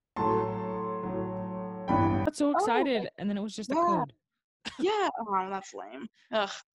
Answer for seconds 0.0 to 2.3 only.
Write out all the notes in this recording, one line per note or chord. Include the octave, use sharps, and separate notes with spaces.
A2 F#3 A3 A5 C6
A2 F#3 A3
A1 G2 E3 B3 E4 G5 B5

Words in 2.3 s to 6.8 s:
got so "Oh, excited, and then it was just a yeah." code. "Yeah, oh, that's lame." Ugh,